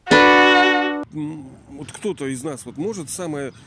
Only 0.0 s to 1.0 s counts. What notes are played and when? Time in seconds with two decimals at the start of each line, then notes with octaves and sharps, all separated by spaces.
0.11 D4 F#4 A4 B4